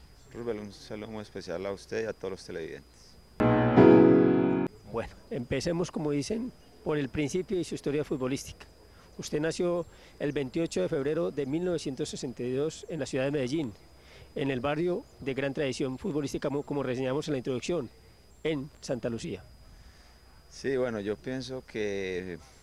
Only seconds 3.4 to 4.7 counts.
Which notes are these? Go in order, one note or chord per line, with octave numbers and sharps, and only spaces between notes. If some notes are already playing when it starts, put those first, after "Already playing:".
Already playing: B1 A#2 G#3 B3 D#4
C#3 F#3 B3 E4 G#4